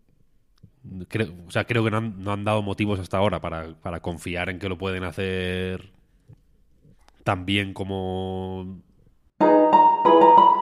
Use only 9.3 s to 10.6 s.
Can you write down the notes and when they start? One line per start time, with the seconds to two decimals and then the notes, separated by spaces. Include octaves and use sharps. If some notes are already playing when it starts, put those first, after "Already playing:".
9.40 D#4 G#4 B4 A#5
9.73 A#5
10.05 E4 G#4 B4 B5
10.21 A#5
10.37 B5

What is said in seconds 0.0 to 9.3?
creo, o sea, creo que no han, dado motivos hasta ahora para, confiar en que lo pueden hacer tan bien como